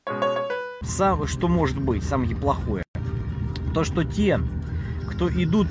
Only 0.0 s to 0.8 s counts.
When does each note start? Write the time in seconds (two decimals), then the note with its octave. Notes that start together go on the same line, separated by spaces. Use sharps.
0.07 B2 G#3 C#4 C#5
0.22 C#5
0.36 C#5
0.50 B4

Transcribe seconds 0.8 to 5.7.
что может быть, самое плохое, то, что те, кто идут